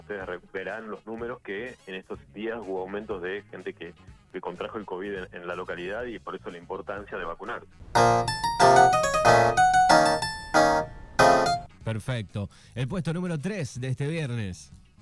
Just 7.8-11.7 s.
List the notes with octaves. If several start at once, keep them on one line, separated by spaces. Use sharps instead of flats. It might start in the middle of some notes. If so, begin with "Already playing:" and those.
A#2 F3 A#3 A#5
A5
A#5
C3 F3 A#3 A5
F#5
D#5
C#5
D#5
A#2 A3 C#4 D#5
F#5
F#5
D#3 A#3 C#4 A5
A5
A5
D#3 A#3 C#4
C#3 F3 A3 C4 D#5
F5